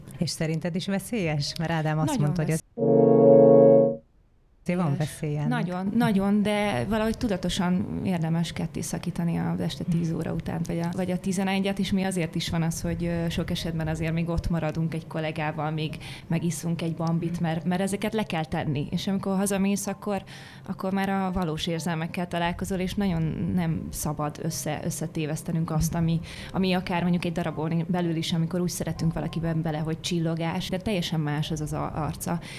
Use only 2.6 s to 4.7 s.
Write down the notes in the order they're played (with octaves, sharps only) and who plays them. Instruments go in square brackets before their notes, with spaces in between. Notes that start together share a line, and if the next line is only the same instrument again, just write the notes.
[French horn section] C#3 E3 A#3 A4 C#5